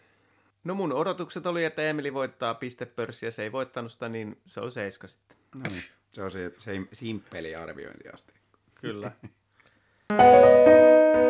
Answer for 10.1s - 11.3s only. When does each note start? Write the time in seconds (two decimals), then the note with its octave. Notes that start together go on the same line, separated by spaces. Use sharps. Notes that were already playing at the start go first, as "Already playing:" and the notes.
Already playing: G#3
10.19 B3 F#5
10.33 C#5
10.43 D#5
10.66 D#4 D#5
11.14 B3